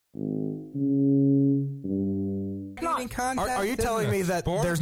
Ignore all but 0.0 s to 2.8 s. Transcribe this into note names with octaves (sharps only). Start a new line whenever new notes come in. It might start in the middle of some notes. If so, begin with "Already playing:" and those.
G#1
C#3
G2